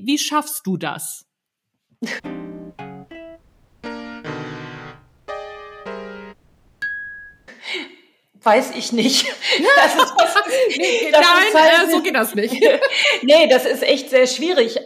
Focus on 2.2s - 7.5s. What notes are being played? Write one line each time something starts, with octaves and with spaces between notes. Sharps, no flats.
F3 G#3 C4 D4 D#4 G4
C#3 F#3 G#4 F#5 G#5
E4 E5
A#3 D4 A#4
B2 D3 D#3
G#4 D5 D#5 G5
G3 G#4 A#4 C5 E5
G#6